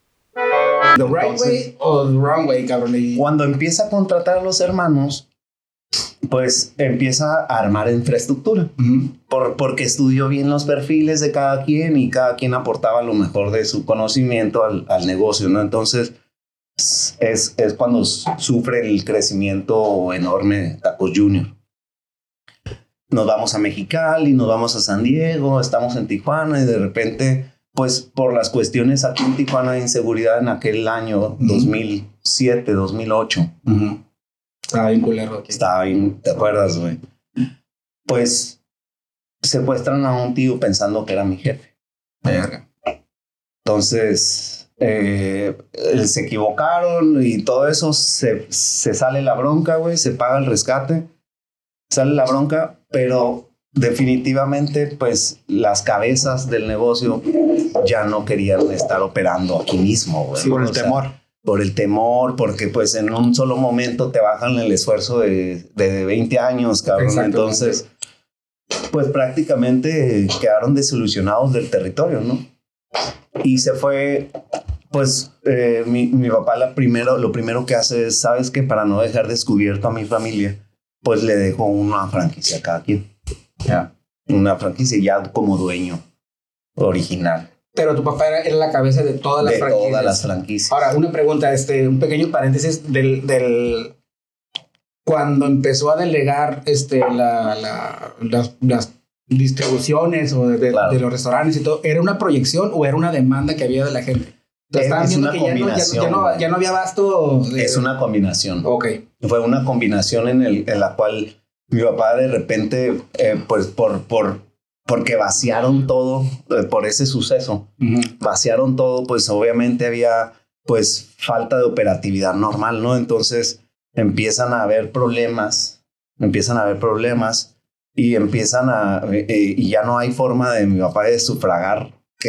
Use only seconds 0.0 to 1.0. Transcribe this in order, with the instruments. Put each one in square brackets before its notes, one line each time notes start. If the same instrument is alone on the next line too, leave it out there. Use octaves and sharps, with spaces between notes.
[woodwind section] B3 A4 B4
D3 C5 C#6
[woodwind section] C#3 D4 [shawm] E4